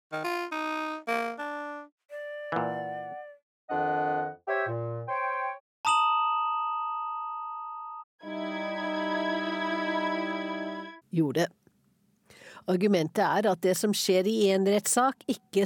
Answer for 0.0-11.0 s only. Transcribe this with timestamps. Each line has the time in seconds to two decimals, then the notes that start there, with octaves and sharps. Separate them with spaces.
0.12 D#3
0.24 F4
0.52 D#4
1.08 A#3
1.39 D4
2.10 D5
2.52 A#2 E3 F#5
3.70 F2 D#3 D4 D#5 F#5
4.48 G4 C5 C#5 E5
4.68 A#2
5.08 C5 C#5 G5
5.85 A5 A#5 D#6 E7 F#7
8.24 G3 D#4 E4 G#6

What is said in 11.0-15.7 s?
gjorde. Argumentet er at det som skjer i én rettssak, ikke